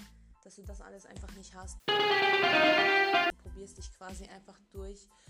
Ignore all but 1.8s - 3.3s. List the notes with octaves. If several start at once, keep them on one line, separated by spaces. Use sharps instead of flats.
G#4
G#4
G4
G4
G4
F4
D#4
F4
G4
F4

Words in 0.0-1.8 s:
Dass du das alles einfach nicht hast.